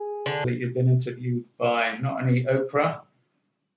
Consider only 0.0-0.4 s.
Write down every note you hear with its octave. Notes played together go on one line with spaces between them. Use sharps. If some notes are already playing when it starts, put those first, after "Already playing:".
Already playing: G#4
D3